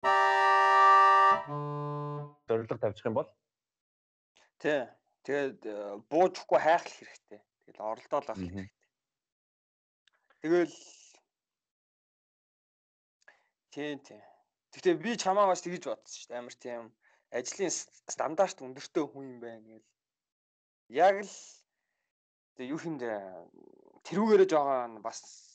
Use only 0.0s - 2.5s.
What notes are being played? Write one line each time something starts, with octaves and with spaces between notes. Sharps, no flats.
G4 D5 E5 A#5 B5
D3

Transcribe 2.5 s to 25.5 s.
зорилго тавьчих юм бол тий. Тэгээд э, буужхгүй хайх хэрэгтэй. Тэгэл оролдоод авах хэрэгтэй. Тэгэл тий тий. Гэхдээ би чамаа бас тэгж бодсон шүү дээ. Амар тийм ажлын стандарт өндөртэй хүн юм байна гэл. Яг л тэг юу юм дэ тэрүүгээрэж байгаа нь бас